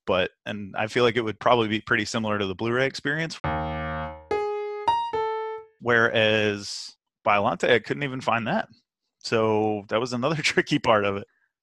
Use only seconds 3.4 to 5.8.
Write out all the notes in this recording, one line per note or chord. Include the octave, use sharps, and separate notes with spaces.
D#2
G#4
A#5
A4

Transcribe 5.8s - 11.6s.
Whereas Biollante, I couldn't even find that. So that was another tricky part of it.